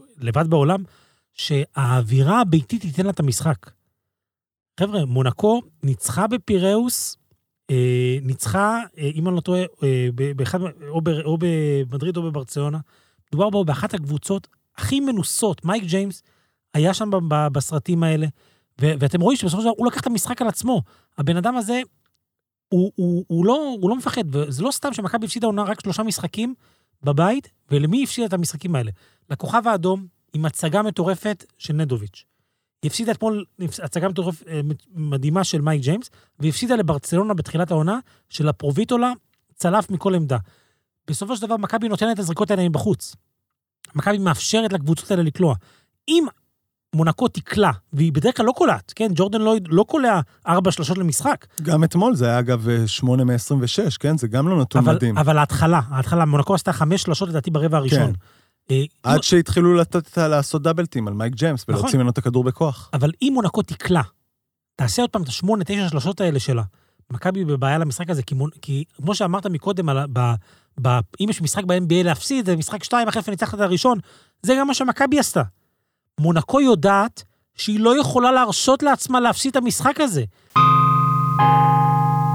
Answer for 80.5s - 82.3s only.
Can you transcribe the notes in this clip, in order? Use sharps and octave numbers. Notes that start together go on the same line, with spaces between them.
C3 D#3 C6 D#6
C3 D#3 G#5 C6